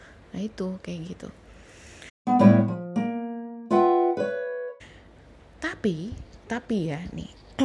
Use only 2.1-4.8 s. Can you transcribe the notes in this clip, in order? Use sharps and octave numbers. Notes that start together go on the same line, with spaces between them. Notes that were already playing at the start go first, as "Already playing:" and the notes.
B3
A2 G3 B3 E4 C#5 E5
F3
A#3
F4 B4 E5 F#5 G5
B4 C#5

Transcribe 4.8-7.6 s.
Tapi tapi ya nih